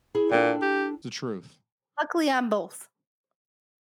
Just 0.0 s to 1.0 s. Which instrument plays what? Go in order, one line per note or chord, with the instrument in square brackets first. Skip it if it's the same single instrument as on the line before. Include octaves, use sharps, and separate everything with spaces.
[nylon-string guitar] E4 G#4
[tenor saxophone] A#2 [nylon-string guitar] D4 A4 G5
[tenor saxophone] G4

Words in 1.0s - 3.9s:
the truth. Luckily, I'm both.